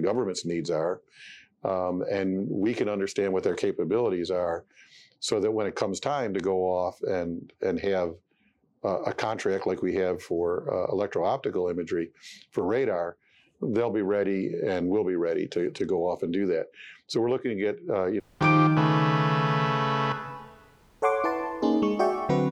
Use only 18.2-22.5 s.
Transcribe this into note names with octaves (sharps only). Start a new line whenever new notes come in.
D#3 F3 G4 D6 D7
C#3 A3 B4
A4 C#5 F#5 C6 D6
E4 B4 A5 C6
A#3 C#4 D#4 G#4
G#3 G#4 C#6
F#4 G#4 D5 E5 G5 C#6
D3 F#3 C4 F#4 B4